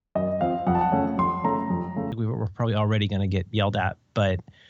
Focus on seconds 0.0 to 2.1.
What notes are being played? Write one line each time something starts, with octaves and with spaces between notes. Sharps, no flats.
F#2 D#5
F3 C4 F5
F2 F#5
A5
F#5
C#3 A3 C#4
F2 C6
C#3 A3 C#4 A#5
F2
C#3 A3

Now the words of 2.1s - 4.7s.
like we were, probably already going to get yelled at, but